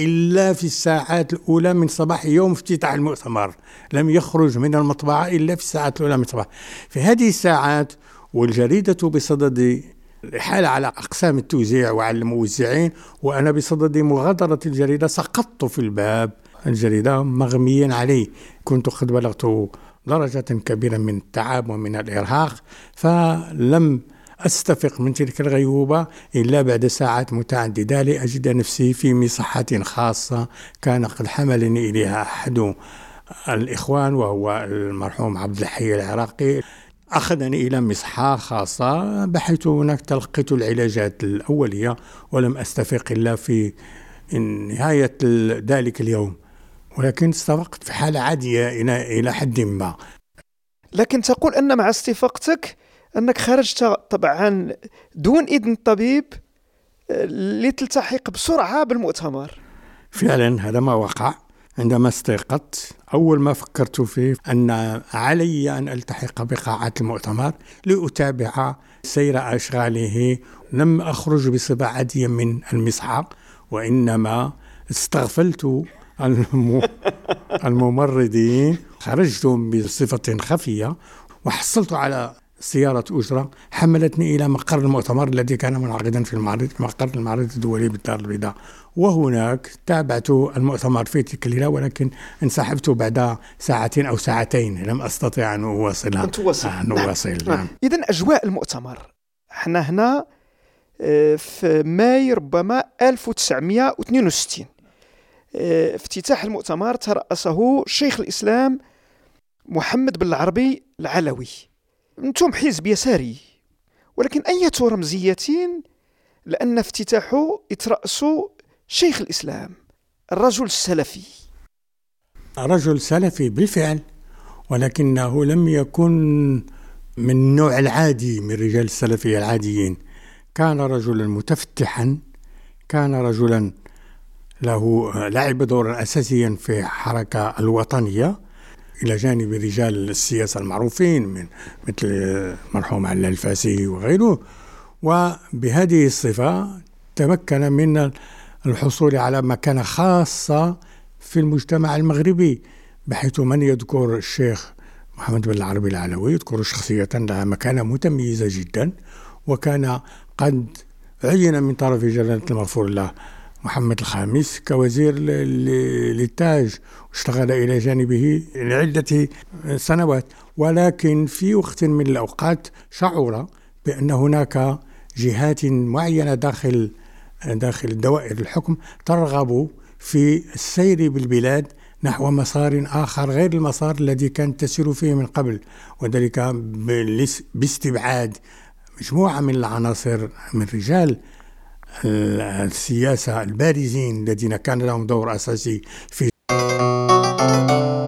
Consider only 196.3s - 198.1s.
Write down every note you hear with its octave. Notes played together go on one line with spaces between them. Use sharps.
B2 C5
B4
C5
B2
F#3 F#4
G4
C3 A4
A4
B4
D3 F#5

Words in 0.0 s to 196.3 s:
إلا في الساعات الأولى من صباح يوم افتتاح المؤتمر. لم يخرج من المطبعة إلا في الساعات الأولى من الصباح في هذه الساعات والجريدة بصدد الإحالة على أقسام التوزيع وعلى الموزعين وأنا بصدد مغادرة الجريدة سقطت في الباب. الجريدة مغميا علي. كنت قد بلغت درجة كبيرة من التعب ومن الإرهاق فلم أستفق من تلك الغيبوبة إلا بعد ساعات متعددة لأجد نفسي في مصحة خاصة كان قد حملني إليها أحد الإخوان وهو المرحوم عبد الحي العراقي. أخذني إلى مصحة خاصة بحيث هناك تلقيت العلاجات الأولية ولم أستفق إلا في نهاية ذلك اليوم. ولكن استفقت في حالة عادية إلى إلى حد ما. لكن تقول أن مع استفاقتك أنك خرجت طبعا دون إذن الطبيب آه، لتلتحق بسرعة بالمؤتمر. فعلا هذا ما وقع. عندما استيقظت أول ما فكرت فيه أن علي أن ألتحق بقاعة المؤتمر لأتابع سير أشغاله. لم أخرج بصفة عادية من المصحة وإنما استغفلت الممرضين خرجت بصفة خفية وحصلت على سيارة أجرة حملتني إلى مقر المؤتمر الذي كان منعقدا في المعرض مقر المعرض الدولي بالدار البيضاء. وهناك تابعت المؤتمر في تلك الليلة ولكن انسحبت بعد ساعتين أو ساعتين. لم أستطيع أن أواصلها أن تواصل. أن نعم. أواصل. نعم. نعم. إذا أجواء المؤتمر. إحنا هنا آه، في ماي ربما 1962 آه، افتتاح المؤتمر ترأسه شيخ الإسلام محمد بن العربي العلوي. أنتم حزب يساري ولكن أية رمزية؟ لأن افتتاحه يترأس شيخ الإسلام الرجل السلفي. رجل سلفي بالفعل ولكنه لم يكن من النوع العادي من رجال السلفية العاديين. كان رجلا متفتحا كان رجلا له لعب دورا أساسيا في الحركة الوطنية إلى جانب رجال السياسة المعروفين من مثل المرحوم علي الفاسي وغيره. وبهذه الصفة تمكن من الحصول على مكانة خاصة في المجتمع المغربي بحيث من يذكر الشيخ محمد بن العربي العلوي يذكر شخصية لها مكانة متميزة جدا وكان قد عين من طرف جلالة المغفور الله محمد الخامس كوزير للتاج واشتغل إلى جانبه لعدة سنوات. ولكن في وقت من الأوقات شعر بأن هناك جهات معينة داخل داخل دوائر الحكم ترغب في السير بالبلاد نحو مسار آخر غير المسار الذي كانت تسير فيه من قبل. وذلك باستبعاد مجموعة من العناصر من رجال السياسة البارزين الذين كان لهم دور أساسي في